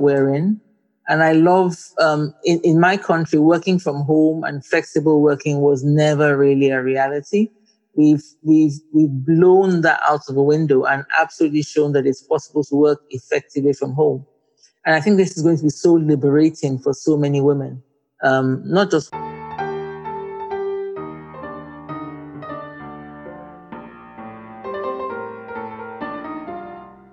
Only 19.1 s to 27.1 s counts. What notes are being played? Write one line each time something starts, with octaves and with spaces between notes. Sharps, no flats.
D#2 A4 A5
A5
D#2 G4 G5
G3 A4 A5
A5
G3 G4 G5
D#2 D#4 D#5
C5
D#2 D4 D5
D3 D#4 D#5
D3
D#5
D4 D5
D2
F3
A#1
A2
G3 C5
D5
C4 C5
C5
A2 A#4
A#4
A2 A4
A4
A#4
A#1 D4 D5
D#4 D#5
C2 F4 F5